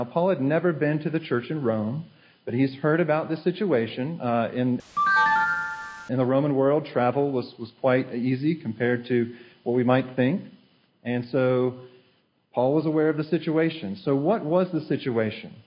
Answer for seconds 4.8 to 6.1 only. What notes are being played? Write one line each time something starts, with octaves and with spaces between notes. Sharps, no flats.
D6
G6
A5
A6
F6